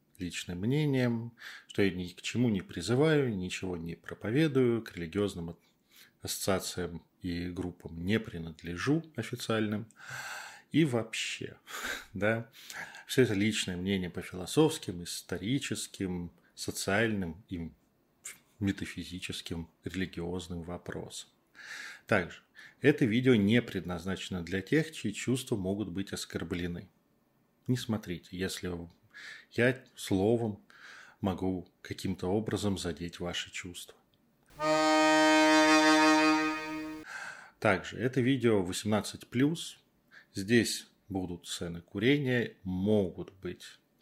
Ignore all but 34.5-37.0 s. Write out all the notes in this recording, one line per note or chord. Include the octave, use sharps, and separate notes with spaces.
D#3 D#4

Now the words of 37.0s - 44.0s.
Также, это видео 18+, здесь будут сцены курения, могут быть